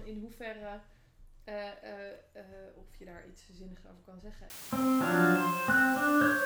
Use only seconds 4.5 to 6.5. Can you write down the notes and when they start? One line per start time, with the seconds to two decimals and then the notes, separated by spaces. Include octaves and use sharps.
4.73 C4
5.01 F3 F#3 D4 F5
5.35 C5
5.68 C4 F#6
5.96 D4
6.21 C5 C#5 G6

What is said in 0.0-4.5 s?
in hoeverre, uh, uh, of je daar iets zinnigs over kan zeggen,